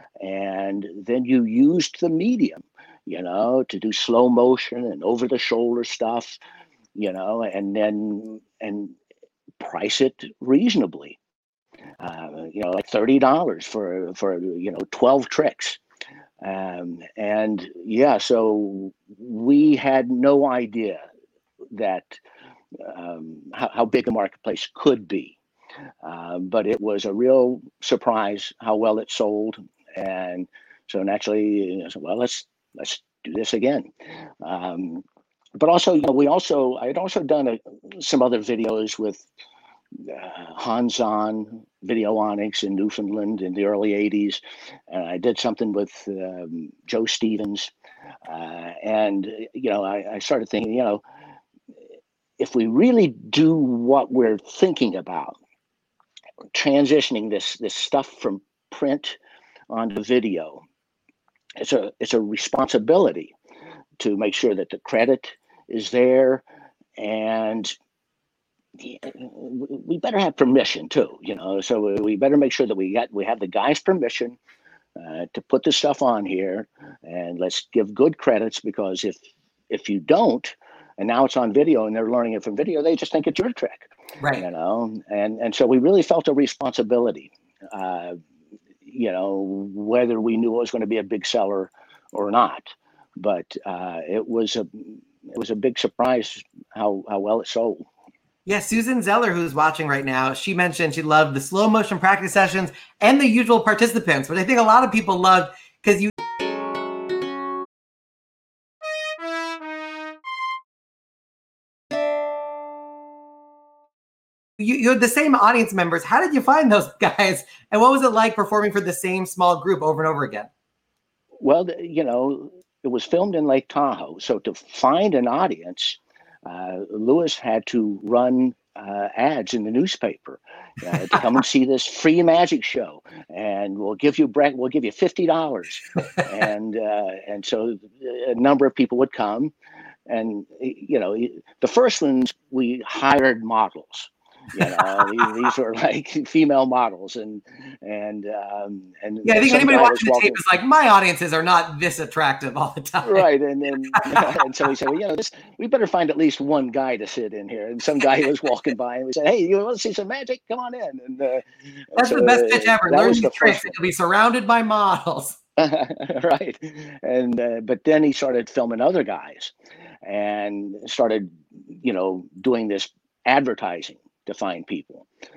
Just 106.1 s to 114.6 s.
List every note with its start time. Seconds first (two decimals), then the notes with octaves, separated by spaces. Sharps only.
106.18 A#4
106.39 F#3 G#3 C#4 A4
106.75 E5 F#5
107.09 F#4
107.22 C#4
108.81 D#5
109.19 E4
109.60 D#4
110.24 C6
111.91 D4 E5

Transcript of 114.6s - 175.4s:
you you had the same audience members. How did you find those guys, and what was it like performing for the same small group over and over again? Well, you know, it was filmed in Lake Tahoe, so to find an audience, uh, Lewis had to run uh, ads in the newspaper uh, to come and see this free magic show, and we'll give you bre- we'll give you fifty dollars, and uh, and so a number of people would come, and you know the first ones we hired models you know, these were like female models, and and um, and yeah, I think anybody watching the tape is like, my audiences are not this attractive all the time, right? And then and so we said, well, you know, this we better find at least one guy to sit in here. And some guy was walking by, and we said, hey, you want to see some magic? Come on in. And uh, that's so, the best pitch ever. Learn the tricks. You'll be surrounded by models. right, and uh, but then he started filming other guys, and started, you know, doing this advertising to find people.